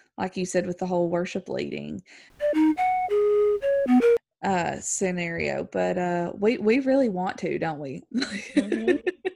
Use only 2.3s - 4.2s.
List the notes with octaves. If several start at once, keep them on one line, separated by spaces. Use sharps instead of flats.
D5
D#4
F#5
G#4
C#5
B3
A#4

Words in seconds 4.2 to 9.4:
uh scenario. But uh we we really want to, don't we? Mhm.